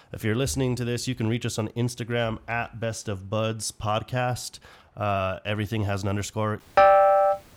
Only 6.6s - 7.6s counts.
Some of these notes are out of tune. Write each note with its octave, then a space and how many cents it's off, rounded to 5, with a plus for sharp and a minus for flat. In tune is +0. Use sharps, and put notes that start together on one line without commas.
D5 +0 G5 +0 E6 +0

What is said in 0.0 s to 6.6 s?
if you're listening to this, you can reach us on Instagram at Best of Budds Podcast. Uh, everything has an underscore.